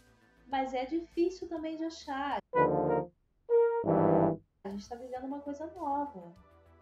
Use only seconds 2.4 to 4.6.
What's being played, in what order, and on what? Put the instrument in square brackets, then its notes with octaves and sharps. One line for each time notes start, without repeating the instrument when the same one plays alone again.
[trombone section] D#2 D3 F3 B4
A#4
A#4
G#1 G2 E3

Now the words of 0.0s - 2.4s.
Mas é difícil também de achar.